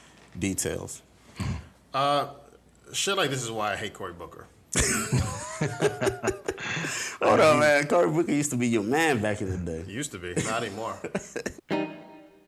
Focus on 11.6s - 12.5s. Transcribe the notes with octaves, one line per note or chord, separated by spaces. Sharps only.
E3 G3 D#4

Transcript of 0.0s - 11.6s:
details. Shit like this is why I hate Cory Booker. Hold on, man. Cory Booker used to be your man back in the day. He used to be, not anymore.